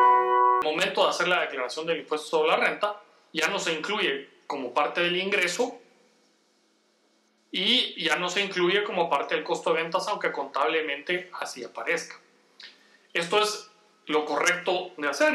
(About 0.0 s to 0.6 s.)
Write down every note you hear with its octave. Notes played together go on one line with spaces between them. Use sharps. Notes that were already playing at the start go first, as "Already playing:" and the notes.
Already playing: F#4 B4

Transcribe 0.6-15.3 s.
momento de hacer la declaración del impuesto sobre la renta, ya no se incluye como parte del ingreso y ya no se incluye como parte del costo de ventas, aunque contablemente así aparezca. Esto es lo correcto de hacer